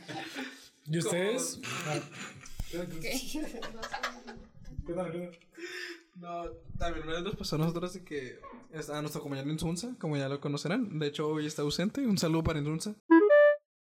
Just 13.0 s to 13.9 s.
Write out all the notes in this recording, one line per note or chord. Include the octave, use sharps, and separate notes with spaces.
E4
G#4
D5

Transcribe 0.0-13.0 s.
¿Y ustedes? ¿Qué? No, también una vez nos pasó a nosotros de que a nuestro compañero Insunza, como ya lo conocerán. De hecho, hoy está ausente. Un saludo para Insunza.